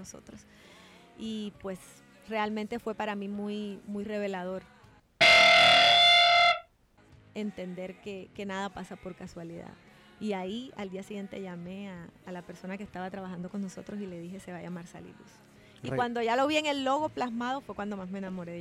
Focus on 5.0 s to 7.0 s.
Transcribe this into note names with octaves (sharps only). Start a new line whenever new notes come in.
E5 F5